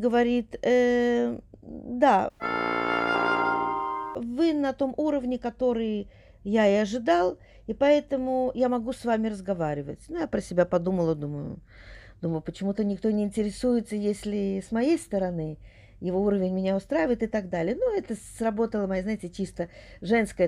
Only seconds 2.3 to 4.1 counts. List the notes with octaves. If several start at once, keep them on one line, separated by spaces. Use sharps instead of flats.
A#1 A4 F5
D#4 G4 B5 C6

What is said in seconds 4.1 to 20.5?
вы на том уровне, который я и ожидал, и поэтому я могу с вами разговаривать. Ну, я про себя подумала, думаю, думаю, почему-то никто не интересуется, если с моей стороны его уровень меня устраивает и так далее. Ну, это сработало, моя, знаете, чисто женское